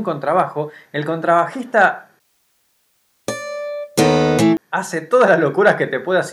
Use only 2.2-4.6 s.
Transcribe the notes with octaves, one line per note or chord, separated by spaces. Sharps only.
D5
D#2 D#3 B3 A4
E3 A3